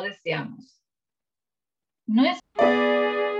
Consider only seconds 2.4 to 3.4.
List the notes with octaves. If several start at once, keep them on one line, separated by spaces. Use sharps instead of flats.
B3 G#4 D5